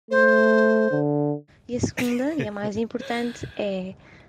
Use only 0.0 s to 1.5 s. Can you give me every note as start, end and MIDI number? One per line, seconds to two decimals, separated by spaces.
0.11 0.89 57
0.11 0.98 72
0.91 1.35 50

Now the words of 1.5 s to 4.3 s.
E a segunda, e a mais importante, é